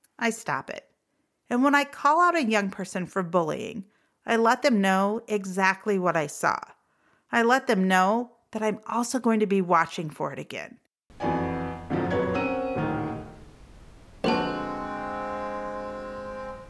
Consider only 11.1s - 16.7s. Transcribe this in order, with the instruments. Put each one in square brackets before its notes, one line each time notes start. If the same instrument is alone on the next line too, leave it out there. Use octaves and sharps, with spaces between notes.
[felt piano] F2 E3 B3 F#4 D5 G#5
F2 G#2 D3 D#3 F3 F#3
D#1 F2 F#3 B4 C#5 G#6
C4 C#4 A#4 F#5 E6 D#7
D#1 D2 A2 D#3 F6
[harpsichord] A#1 [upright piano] D3 F#4 [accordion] G#3 C4 [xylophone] A4 B4 A5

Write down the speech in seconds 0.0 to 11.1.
I stop it. And when I call out a young person for bullying, I let them know exactly what I saw. I let them know that I'm also going to be watching for it again.